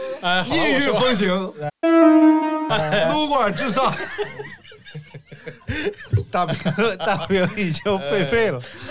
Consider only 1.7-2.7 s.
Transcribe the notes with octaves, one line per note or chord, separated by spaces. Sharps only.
E4
D#4
D#4
D#4